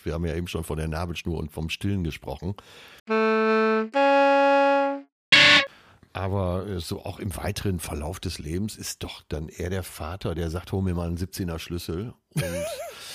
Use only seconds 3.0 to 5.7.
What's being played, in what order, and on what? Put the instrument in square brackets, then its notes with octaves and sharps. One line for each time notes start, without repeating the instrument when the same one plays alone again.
[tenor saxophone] A3
C#4
[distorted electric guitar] D4 C#5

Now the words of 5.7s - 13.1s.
Aber äh, so auch im weiteren Verlauf des Lebens ist doch dann eher der Vater, der sagt, hol mir mal einen 17er Schlüssel. Und,